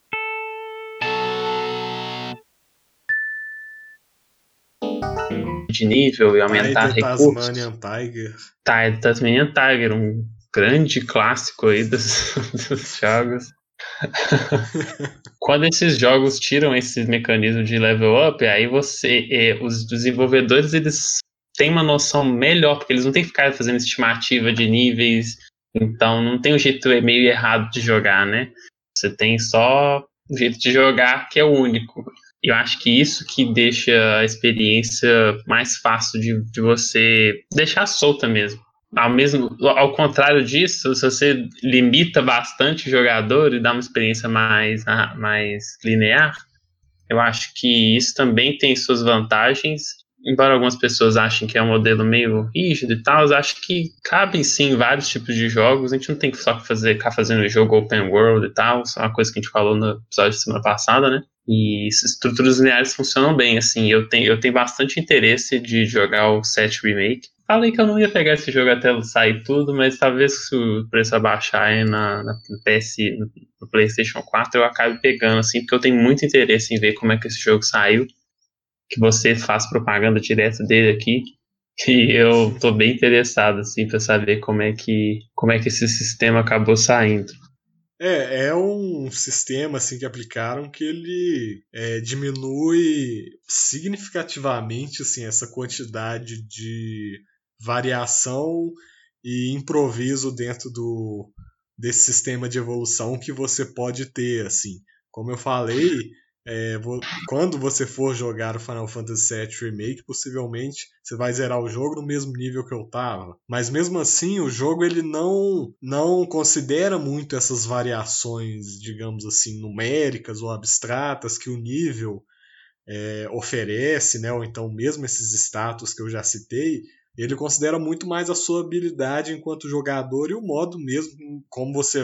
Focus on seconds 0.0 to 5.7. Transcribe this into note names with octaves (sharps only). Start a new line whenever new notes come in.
A4
B2 F#3 A4 A5
A6
G#3 A3 B3 D4 G#4
G#1 C#2 G4 D#5 F#5
A4 D#5 F#5 A#5 E6 F#6
G#2 E3 G3 A#3
D#2 F3 B5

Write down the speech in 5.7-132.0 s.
de nível e aumentar Tiger recursos. Tasmanian Tiger. Tá, Tasmanian Tiger, um grande clássico aí dos, dos jogos. Quando esses jogos tiram esse mecanismo de level up, aí você, eh, os desenvolvedores eles têm uma noção melhor, porque eles não têm que ficar fazendo estimativa de níveis, então não tem um jeito meio errado de jogar, né? Você tem só um jeito de jogar que é único. E eu acho que isso que deixa a experiência mais fácil de, de você deixar solta mesmo. Ao, mesmo, ao contrário disso, se você limita bastante o jogador e dá uma experiência mais, mais linear, eu acho que isso também tem suas vantagens embora algumas pessoas achem que é um modelo meio rígido e tal, acho que cabem sim vários tipos de jogos. A gente não tem que só fazer, ficar fazendo jogo open world e tal, isso é uma coisa que a gente falou no episódio da semana passada, né? E estruturas lineares funcionam bem, assim. Eu tenho, eu tenho bastante interesse de jogar o 7 Remake. Falei que eu não ia pegar esse jogo até sair tudo, mas talvez se o preço abaixar na, na PS, no PlayStation 4, eu acabe pegando, assim, porque eu tenho muito interesse em ver como é que esse jogo saiu que você faz propaganda direto dele aqui. E eu tô bem interessado assim para saber como é que como é que esse sistema acabou saindo. É, é um sistema assim que aplicaram que ele é, diminui significativamente assim essa quantidade de variação e improviso dentro do desse sistema de evolução que você pode ter assim. Como eu falei, é, quando você for jogar o Final Fantasy VII Remake, possivelmente você vai zerar o jogo no mesmo nível que eu tava. Mas mesmo assim, o jogo ele não não considera muito essas variações, digamos assim, numéricas ou abstratas que o nível é, oferece, né? Ou então mesmo esses status que eu já citei, ele considera muito mais a sua habilidade enquanto jogador e o modo mesmo como você